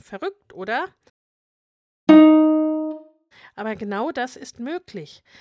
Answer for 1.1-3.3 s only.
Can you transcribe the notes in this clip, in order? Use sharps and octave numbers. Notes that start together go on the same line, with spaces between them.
D#4